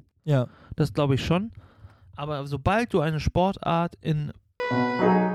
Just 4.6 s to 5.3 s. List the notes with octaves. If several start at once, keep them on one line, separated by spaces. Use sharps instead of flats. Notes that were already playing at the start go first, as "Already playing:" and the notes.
Already playing: B4
B2
F#3 D#4 G#4